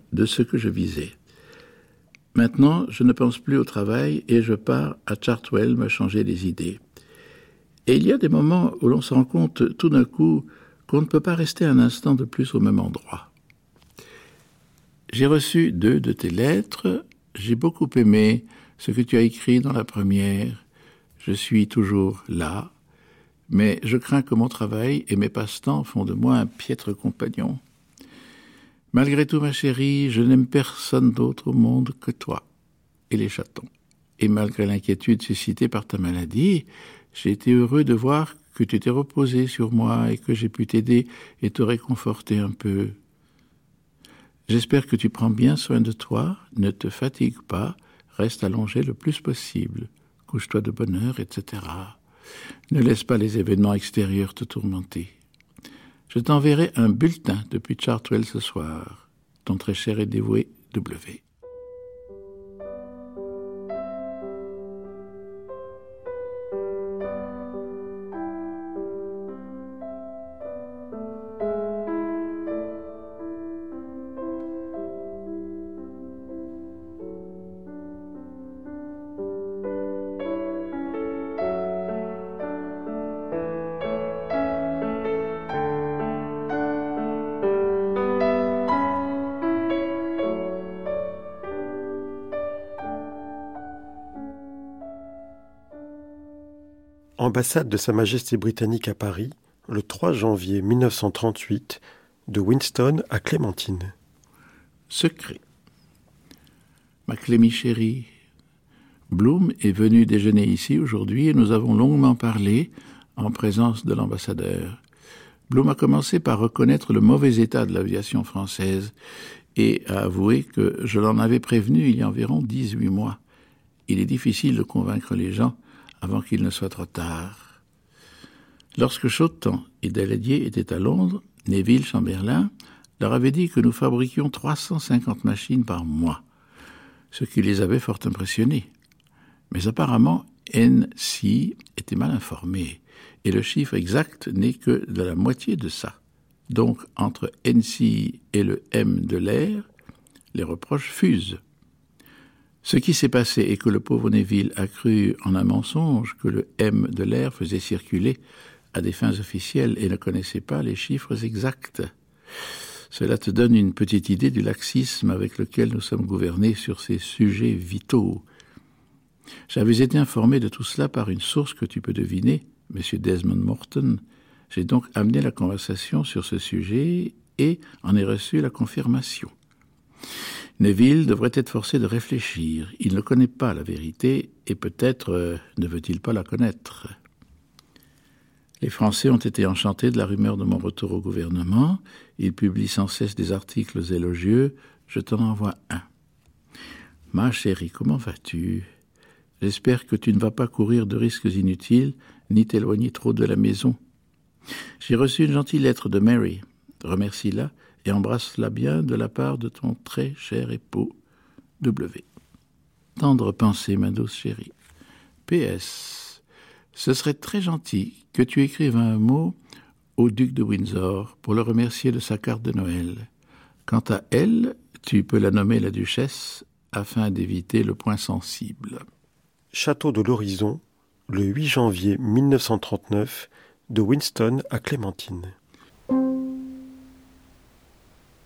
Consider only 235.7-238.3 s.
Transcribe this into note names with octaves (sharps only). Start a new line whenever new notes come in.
C4 C5